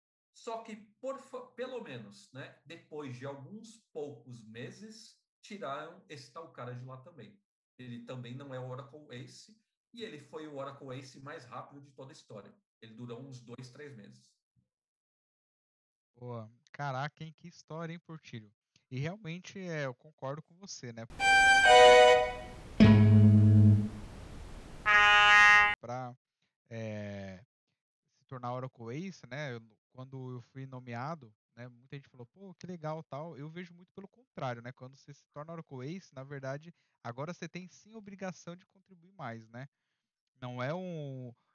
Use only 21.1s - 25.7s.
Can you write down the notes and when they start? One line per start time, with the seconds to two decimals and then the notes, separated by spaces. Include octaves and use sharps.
21.20 G5 G6
21.66 B4 D#5 F#5
22.80 G#2 G#3 A3
24.88 G#3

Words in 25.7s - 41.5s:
Para é, se tornar Oracle Ace, né? Quando eu fui nomeado, né? Muita gente falou, pô, que legal tal. Eu vejo muito pelo contrário, né? Quando você se torna Oracle Ace, na verdade, agora você tem sim obrigação de contribuir mais, né? Não é um